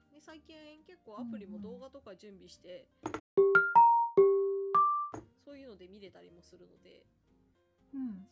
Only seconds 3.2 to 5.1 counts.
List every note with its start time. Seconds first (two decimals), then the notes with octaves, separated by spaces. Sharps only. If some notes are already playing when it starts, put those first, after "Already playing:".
3.37 G4
3.55 F6
3.76 A#5
4.17 G4
4.75 D6